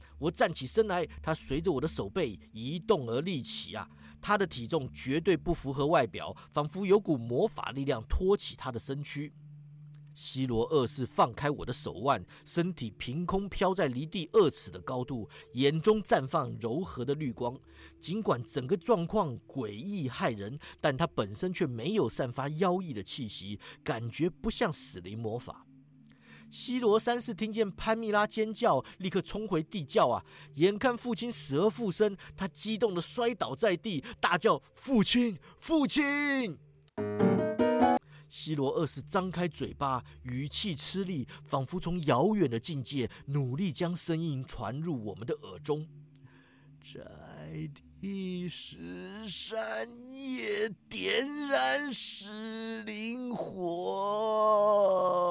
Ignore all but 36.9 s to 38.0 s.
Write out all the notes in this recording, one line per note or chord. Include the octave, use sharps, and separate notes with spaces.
G#2
A#2 D3 F#3 G3 A3 A#3
A3 D#4
B3 D#4 A#4
B3 E4 C#5 F#5 G#5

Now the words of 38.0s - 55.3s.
西罗二世张开嘴巴，语气吃力，仿佛从遥远的境界努力将声音传入我们的耳中。在第十三夜点燃死灵火。